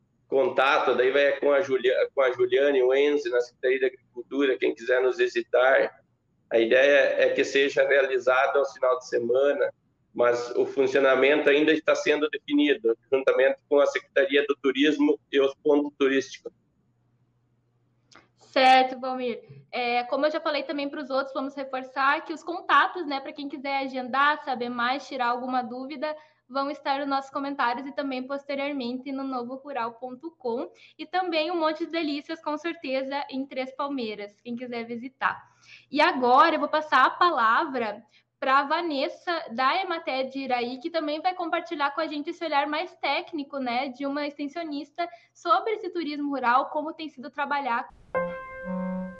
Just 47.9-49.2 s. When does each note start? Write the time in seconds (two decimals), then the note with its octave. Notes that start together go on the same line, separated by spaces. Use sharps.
48.15 F3 C5
48.65 F#3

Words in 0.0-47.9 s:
contato, daí vai com a, Julia, com a Juliane Wenze, na Secretaria da Agricultura, quem quiser nos visitar. A ideia é que seja realizado ao final de semana, mas o funcionamento ainda está sendo definido, juntamente com a Secretaria do Turismo e os pontos turísticos. Certo, Valmir. É, como eu já falei também para os outros, vamos reforçar que os contatos, né, para quem quiser agendar, saber mais, tirar alguma dúvida, vão estar nos nossos comentários e também posteriormente no novorural.com e também um monte de delícias com certeza em Três Palmeiras, quem quiser visitar. E agora eu vou passar a palavra para a Vanessa da Emater de Iraí, que também vai compartilhar com a gente esse olhar mais técnico, né, de uma extensionista sobre esse turismo rural, como tem sido trabalhar